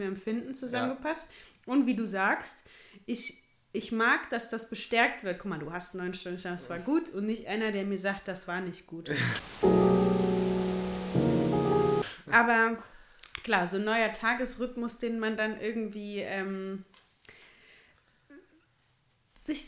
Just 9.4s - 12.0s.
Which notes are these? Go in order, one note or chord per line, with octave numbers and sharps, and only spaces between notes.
C2 B2 F#3 A3 G#4
G4
G4
E2 C#3 F3 A#3 D#4
G#4
G4
G#4